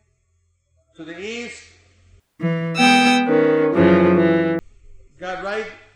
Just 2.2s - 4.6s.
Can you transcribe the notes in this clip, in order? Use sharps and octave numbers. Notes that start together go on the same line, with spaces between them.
E3
G#3 B3 G5 D#6 E6
D#3 C#4 B4
F#2 C#3 E3 F3
E3